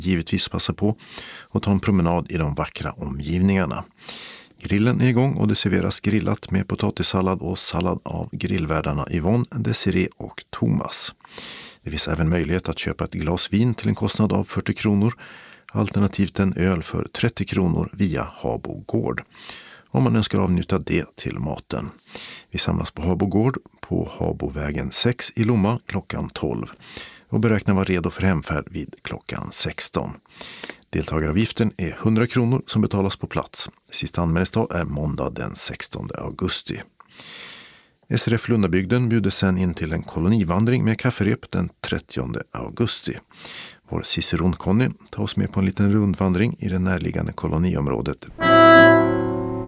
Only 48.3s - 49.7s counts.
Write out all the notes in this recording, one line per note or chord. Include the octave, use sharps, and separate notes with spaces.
A2 F#3 C4 E4
A2 F#3 C4